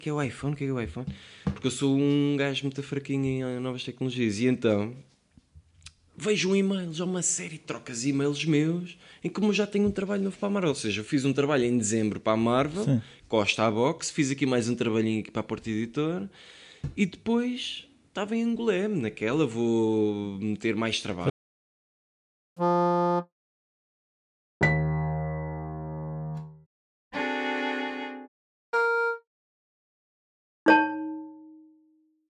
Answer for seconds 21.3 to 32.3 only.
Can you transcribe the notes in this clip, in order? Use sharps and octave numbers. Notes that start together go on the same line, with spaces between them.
F3
D#2 B6
C4 D4 F#4 G#4 A4
A#4
D#4 C#5 A5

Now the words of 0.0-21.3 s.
que é o iPhone? O que é que é o iPhone? Porque eu sou um gajo muito fraquinho em novas tecnologias. E então vejo um e-mail, já uma série de trocas de e-mails meus, em como eu já tenho um trabalho novo para a Marvel. Ou seja, eu fiz um trabalho em dezembro para a Marvel, Sim. Costa à Box, fiz aqui mais um trabalhinho aqui para a Porta Editora e depois estava em Angolém, naquela, vou meter mais trabalho.